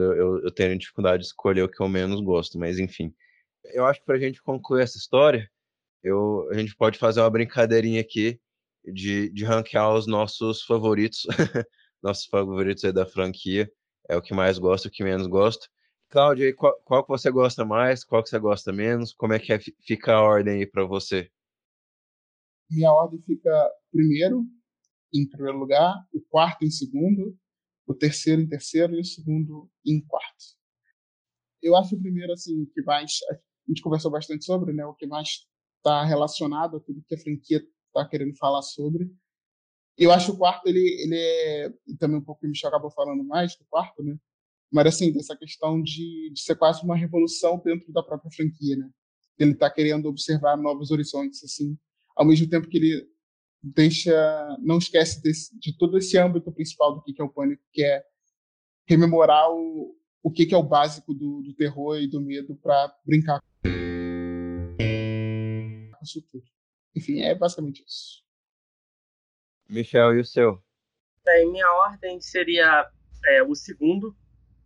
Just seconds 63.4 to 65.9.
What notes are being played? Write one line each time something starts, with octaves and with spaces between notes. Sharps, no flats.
F2
A2